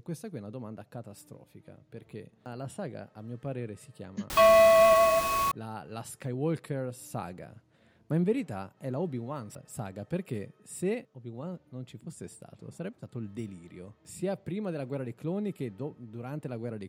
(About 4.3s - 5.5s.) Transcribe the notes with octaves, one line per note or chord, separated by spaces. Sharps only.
E5 C#6